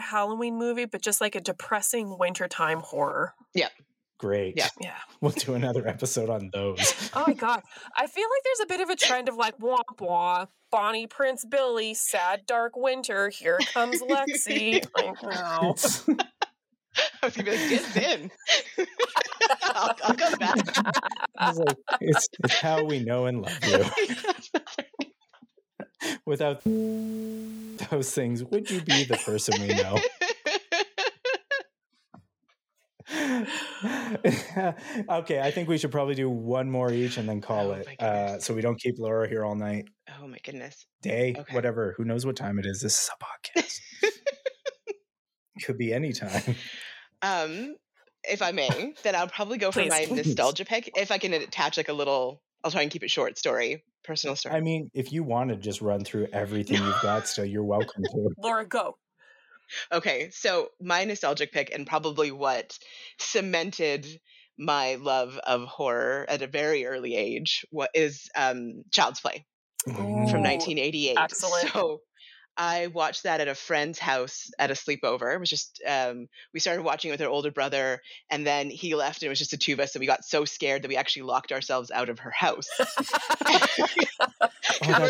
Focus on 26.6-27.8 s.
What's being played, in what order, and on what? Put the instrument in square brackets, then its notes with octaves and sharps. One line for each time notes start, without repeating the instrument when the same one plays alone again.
[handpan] A3